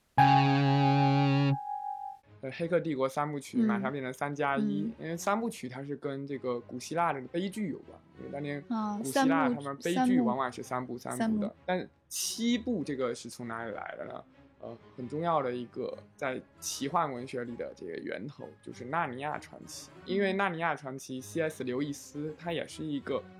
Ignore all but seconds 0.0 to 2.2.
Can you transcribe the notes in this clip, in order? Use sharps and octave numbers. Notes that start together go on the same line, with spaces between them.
C#3 G5 G#5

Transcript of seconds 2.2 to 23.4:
呃，黑客帝国三部曲嗯马上变成三加一嗯，因为三部曲它是跟这个古希腊的悲剧有关，因为当年啊古希腊他们悲剧往往是三部三部的，但七部这个是从哪里来的呢？呃，很重要的一个在奇幻文学里的这个源头就是《纳尼亚传奇》，因为《纳尼亚传奇》C.S. 刘易斯他也是一个